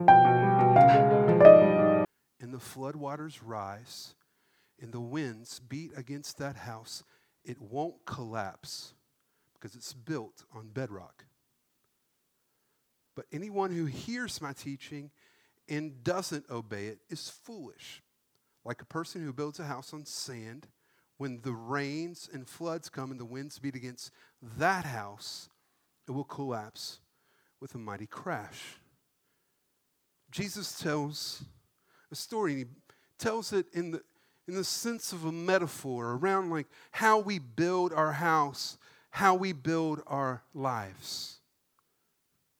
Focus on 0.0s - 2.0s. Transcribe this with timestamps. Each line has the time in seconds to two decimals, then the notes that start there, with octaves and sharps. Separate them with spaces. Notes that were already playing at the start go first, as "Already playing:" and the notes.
Already playing: F3
0.08 B2 G5
0.25 B2
0.42 G3
0.59 B2
0.76 C#2 F5
0.94 G#3
1.11 G#3
1.28 F3
1.40 D5
1.45 G#2 D#5
1.61 G3
1.79 G#2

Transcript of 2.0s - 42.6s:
and the floodwaters rise, and the winds beat against that house, it won't collapse because it's built on bedrock. But anyone who hears my teaching and doesn't obey it is foolish. Like a person who builds a house on sand, when the rains and floods come and the winds beat against that house, it will collapse with a mighty crash. Jesus tells a story, and he tells it in the, in the sense of a metaphor around like how we build our house, how we build our lives.